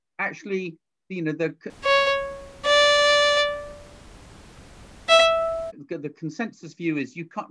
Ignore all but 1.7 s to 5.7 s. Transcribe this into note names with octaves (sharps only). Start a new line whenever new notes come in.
C#5
D5
E5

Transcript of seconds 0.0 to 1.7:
actually, you know, the